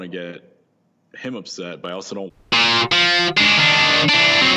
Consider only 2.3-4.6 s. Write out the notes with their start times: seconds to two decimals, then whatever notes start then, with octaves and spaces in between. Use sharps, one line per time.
2.53 A#2
2.92 F3
3.37 G#3 D4
3.58 D#3 D4
4.09 E3 D4
4.41 F#3 C4